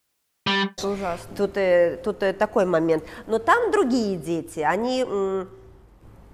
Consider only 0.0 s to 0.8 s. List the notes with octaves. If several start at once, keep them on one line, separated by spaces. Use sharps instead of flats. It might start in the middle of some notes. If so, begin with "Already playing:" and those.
G3